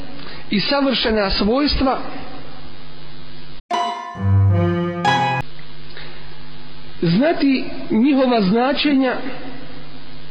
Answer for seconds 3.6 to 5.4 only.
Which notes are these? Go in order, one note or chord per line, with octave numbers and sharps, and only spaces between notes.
F4 B5
G2
F3
C3 G#5 B5